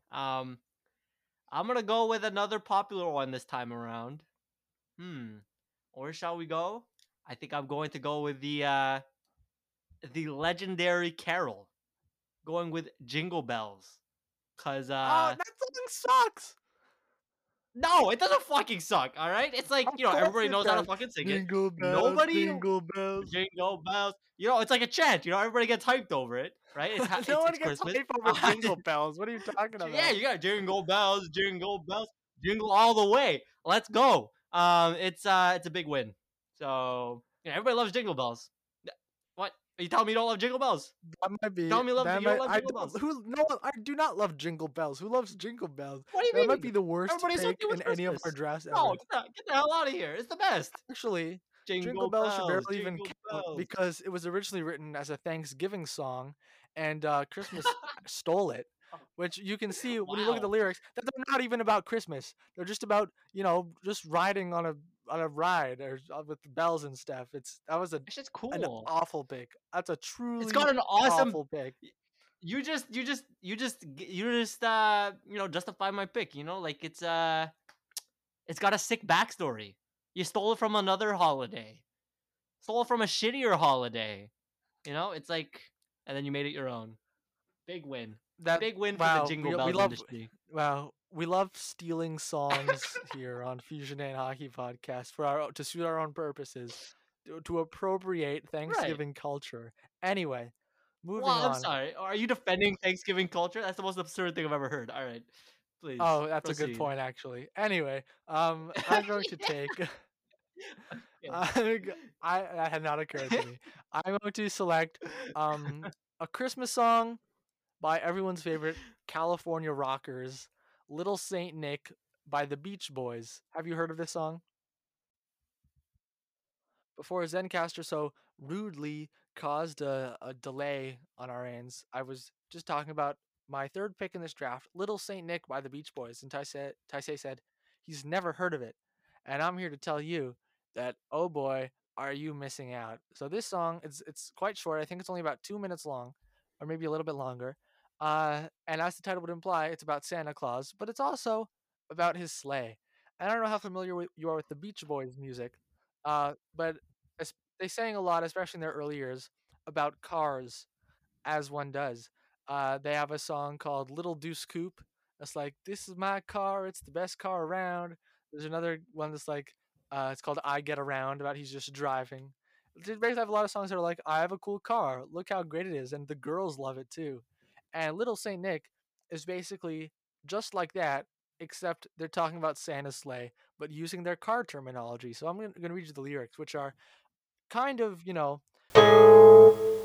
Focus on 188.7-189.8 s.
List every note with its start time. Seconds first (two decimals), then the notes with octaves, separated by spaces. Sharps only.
188.75 A2 G#3 G#5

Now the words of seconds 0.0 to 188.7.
Um I'm going to go with another popular one this time around. Hmm. Or shall we go? I think I'm going to go with the uh the legendary Carol. Going with Jingle Bells. Cuz uh oh that song sucks no, it doesn't fucking suck, all right? It's like, you know, everybody knows how to fucking sing it. jingle bells Nobody- jingle bells Jingle bells. You know, it's like a chant. You know, everybody gets hyped over it, right? It's, ha- it's, no one it's gets Christmas. hype over jingle bells. What are you talking about? Yeah, you got jingle bells, jingle bells, jingle all the way. Let's go. Um, it's uh, it's a big win. So everybody loves jingle bells. You telling me you don't love jingle bells? that might be. Tell me you love- that you don't might- love Jingle Bells. Who? No, I do not love jingle bells. Who loves jingle bells? What do you That mean? might be the worst Everybody's pick in any of our Christmas. drafts no, get the, get the hell out of here. It's the best. Actually, Jingle, jingle, bells, should barely even jingle count bells. because it was originally written as a Thanksgiving song, and uh, Christmas stole it. Which you can see when you look at the Wow. lyrics that they're not even about Christmas. They're just about you know just riding on a on a ride or uh, with bells and stuff. It's that was a It's just an cool. awful pick. That's a truly It's got an awesome awful pick. you just you just you just you just uh you know justify my pick you know like it's uh it's got a sick backstory you stole it from another holiday stole it from a shittier holiday you know it's like and then you made it your own big win That big win for wow, the jingle we, bells we love industry wow we love stealing songs here on Fusion and Hockey Podcast for our to suit our own purposes to, to appropriate Thanksgiving culture. Anyway, moving on. well i'm on. sorry are you defending thanksgiving culture that's the most absurd thing i've ever heard all right please Oh, that's a good point, actually. Anyway, um, I'm going to take. I, I that had not occurred to me. I'm going to select um a Christmas song by everyone's favorite California rockers, "Little Saint Nick" by the Beach Boys. Have you heard of this song? Before Zencastr so rudely caused a, a delay on our ends, I was just talking about my third pick in this draft, Little Saint Nick by the Beach Boys. And Taisei, said he's never heard of it. And I'm here to tell you that, oh boy, are you missing out. So this song, it's, it's quite short. I think it's only about two minutes long, or maybe a little bit longer. Uh, and as the title would imply, it's about Santa Claus, but it's also about his sleigh. And I don't know how familiar you are with the Beach Boys music, uh, but they sang a lot, especially in their early years, about cars, as one does. Uh, they have a song called Little Deuce Coupe. That's like, this is my car. It's the best car around. There's another one that's like, uh, it's called I Get Around, about he's just driving. They basically have a lot of songs that are like, I have a cool car. Look how great it is. And the girls love it too. And Little Saint Nick is basically just like that, except they're talking about Santa's sleigh, but using their car terminology. So I'm going to read you the lyrics, which are kind of, you know,